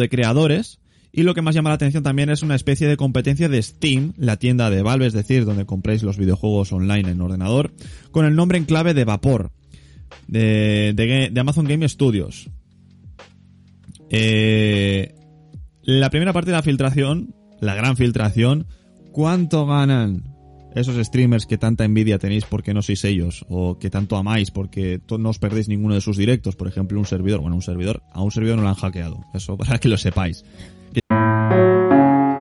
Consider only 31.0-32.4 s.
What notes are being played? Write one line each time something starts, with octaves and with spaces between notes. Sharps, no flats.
A2
F#3
C#3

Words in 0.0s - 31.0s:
de creadores, y lo que más llama la atención también es una especie de competencia de Steam, la tienda de Valve, es decir, donde compréis los videojuegos online en ordenador, con el nombre en clave de Vapor, de, de, Amazon Game Studios. Eh, la primera parte de la filtración, la gran filtración, ¿cuánto ganan esos streamers que tanta envidia tenéis porque no sois ellos? O que tanto amáis porque no os perdéis ninguno de sus directos, por ejemplo, un servidor. Bueno, un servidor, a un servidor no lo han hackeado. Eso para que lo sepáis. Que